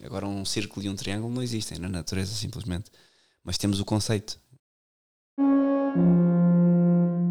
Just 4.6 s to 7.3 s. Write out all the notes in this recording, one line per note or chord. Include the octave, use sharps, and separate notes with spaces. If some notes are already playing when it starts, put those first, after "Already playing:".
C#4
F3